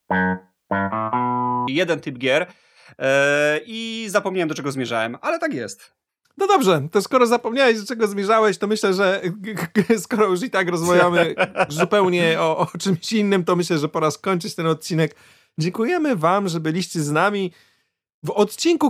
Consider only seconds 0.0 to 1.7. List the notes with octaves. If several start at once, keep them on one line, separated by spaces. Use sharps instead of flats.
F#2
G2
A2
B2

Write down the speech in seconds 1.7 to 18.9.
jeden typ gier e, i zapomniałem do czego zmierzałem, ale tak jest. No dobrze, to skoro zapomniałeś, do czego zmierzałeś, to myślę, że skoro już i tak rozmawiamy zupełnie o, o czymś innym, to myślę, że pora skończyć ten odcinek. Dziękujemy Wam, że byliście z nami w odcinku,